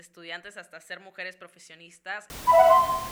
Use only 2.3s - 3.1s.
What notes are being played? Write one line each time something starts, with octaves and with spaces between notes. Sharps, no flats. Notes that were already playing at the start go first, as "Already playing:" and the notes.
B5
E5
F#5
E5
C6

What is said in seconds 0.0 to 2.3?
estudiantes hasta ser mujeres profesionistas.